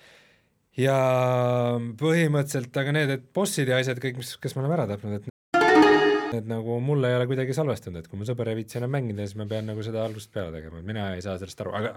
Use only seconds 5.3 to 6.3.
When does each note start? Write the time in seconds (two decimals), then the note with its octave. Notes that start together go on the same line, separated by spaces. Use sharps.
5.54 F4
5.61 A4
5.68 F#4
5.75 D#4
5.82 G#4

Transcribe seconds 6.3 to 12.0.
need nagu mulle ei ole kuidagi salvestunud, et kui mu sõber ei viitsi enam mängida, siis ma pean nagu seda algusest peale tegema, et mina ei saa sellest aru, aga,